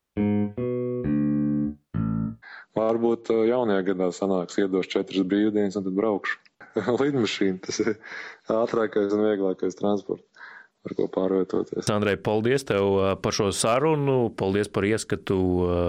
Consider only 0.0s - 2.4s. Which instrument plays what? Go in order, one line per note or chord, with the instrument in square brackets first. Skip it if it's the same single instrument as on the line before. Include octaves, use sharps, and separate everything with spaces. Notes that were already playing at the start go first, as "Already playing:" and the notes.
[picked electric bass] G#2
B2
D2
A1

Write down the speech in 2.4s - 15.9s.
Varbūt jaunajā gadā sanāks iedos četras brīvdienas un tad braukšu. Lidmašīna, tas ir ātrākais un vieglākais transports ar ko pārvietoties. Andrej, paldies tev uh, par šo sarunu, paldies par ieskatu uh,